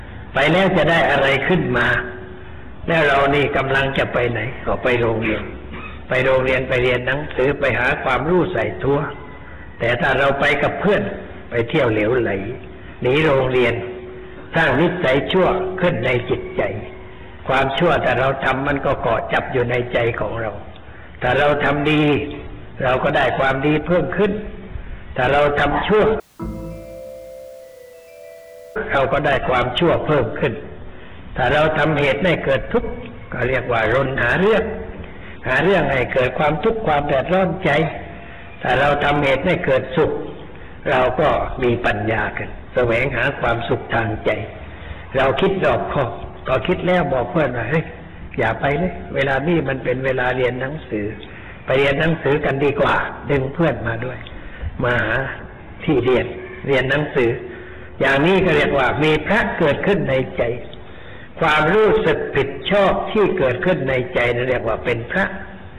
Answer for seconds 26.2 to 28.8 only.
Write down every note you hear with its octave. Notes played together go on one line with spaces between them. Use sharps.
G#1 G#2 E3 A3 E4 C5
E5
D5
C5
B4
B4
E5
D5
B4
B4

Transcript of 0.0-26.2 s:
ไปแล้วจะได้อะไรขึ้นมาแล้วเรานี่กำลังจะไปไหนก็ไปโรงเรียนไปโรงเรียนไปเรียนหนังสือไปหาความรู้ใส่ทั่วแต่ถ้าเราไปกับเพื่อนไปเที่ยวเหลวไหลหนีโรงเรียนสร้างนิสัยชั่วขึ้นในจิตใจความชั่วแต่เราทำมันก็เกาะจับอยู่ในใจของเราแต่เราทำดีเราก็ได้ความดีเพิ่มขึ้นถ้าเราทำชั่ว